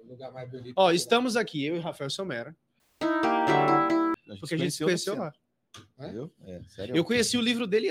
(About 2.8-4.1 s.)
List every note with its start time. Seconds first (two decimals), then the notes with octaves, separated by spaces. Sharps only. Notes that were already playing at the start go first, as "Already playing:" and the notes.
3.01 D#4 E4
3.23 A#3 G4
3.47 D3 F#3 G3 E5
3.68 E4
3.90 E4